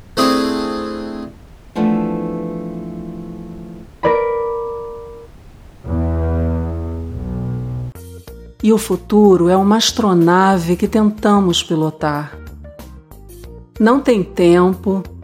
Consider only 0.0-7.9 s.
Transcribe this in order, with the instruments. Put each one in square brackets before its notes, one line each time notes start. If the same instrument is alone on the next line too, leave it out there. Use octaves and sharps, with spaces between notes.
[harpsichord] A3 C4 D4 E4 G#4
[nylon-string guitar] E3 F3 A3 B3 D4
[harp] A#4 D5 B5
[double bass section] E2
B1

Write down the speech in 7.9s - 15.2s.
E o futuro é uma astronave que tentamos pilotar. Não tem tempo,